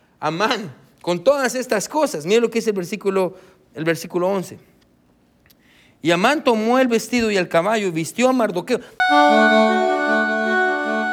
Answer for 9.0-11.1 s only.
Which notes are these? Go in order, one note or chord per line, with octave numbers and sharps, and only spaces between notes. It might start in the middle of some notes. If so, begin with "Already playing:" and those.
Already playing: F#5
D4
A3
A3
F#4
D4
A3
A3
F#4
D4
A3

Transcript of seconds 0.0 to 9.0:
a Amán con todas estas cosas. Mire lo que es el versículo, el versículo 11. Y Amán tomó el vestido y el caballo y vistió a Mardoqueo.